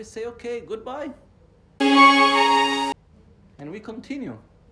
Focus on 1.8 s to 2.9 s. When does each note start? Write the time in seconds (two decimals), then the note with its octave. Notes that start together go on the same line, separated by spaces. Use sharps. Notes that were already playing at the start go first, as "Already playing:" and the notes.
Already playing: C#4 G#4
1.94 C#6
2.36 A#5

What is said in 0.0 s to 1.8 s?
say, okay, goodbye.